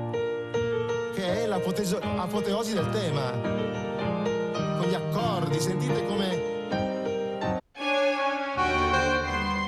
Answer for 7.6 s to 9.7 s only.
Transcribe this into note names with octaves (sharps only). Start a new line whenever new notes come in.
D4 C#5 G#5
C#4
D#2 D3 F#4 G5
C5
G3 B3 C6 C7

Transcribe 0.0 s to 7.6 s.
che è l'apoteosi del tema, con gli accordi, sentite come